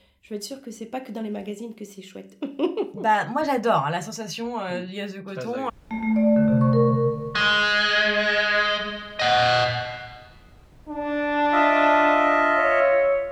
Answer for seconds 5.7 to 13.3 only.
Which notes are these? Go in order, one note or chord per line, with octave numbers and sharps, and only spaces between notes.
A3
A3
D5
D3
C3
C#6
A#4
G#3
D#5 F#5
D4
F4 D#5 E5
C#5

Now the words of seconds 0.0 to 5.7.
je veux être sûre que c'est pas que dans les magazines que c'est chouette. Bah, moi j'adore hein, la sensation euh, du gaz de coton.